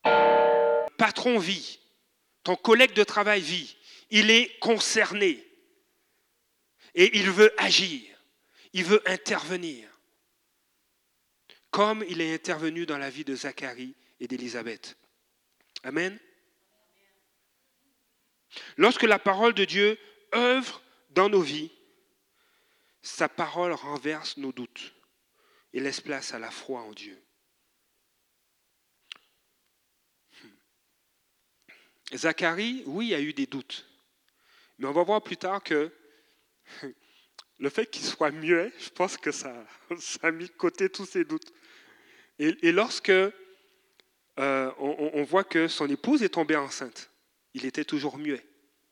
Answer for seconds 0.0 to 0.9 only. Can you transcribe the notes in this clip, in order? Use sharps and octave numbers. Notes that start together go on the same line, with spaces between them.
A#4 D5 D#5 A5